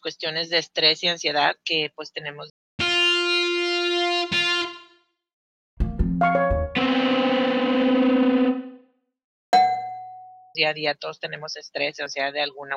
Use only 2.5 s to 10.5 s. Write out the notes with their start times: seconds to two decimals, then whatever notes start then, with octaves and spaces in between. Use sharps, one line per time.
2.81 F4
4.32 F4
5.80 A#3
5.99 F3 C4
6.21 F5 C#6
6.35 C#5
6.50 D#2
6.76 B3 C4
9.53 F#5